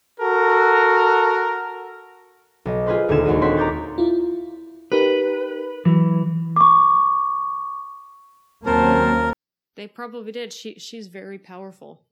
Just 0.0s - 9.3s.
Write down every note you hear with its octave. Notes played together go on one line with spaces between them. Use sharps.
F#4 A4 A#4
B1 D#5
F4 G#4 B4 C5
D#1 D2 A#3 D#4 G#6 E7
D#2 G#3 F#4 D#5 D#6
C4 F#4 C#5 C6 B6
A#5 D6 G6 A6
E4 F4
D#4 G4 A#4 B4
E3 F#3
C#6 D6
D#2 F#3 A#3 C4 C#4 A#4 C5 A5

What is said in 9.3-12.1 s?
They probably did. She she's very powerful.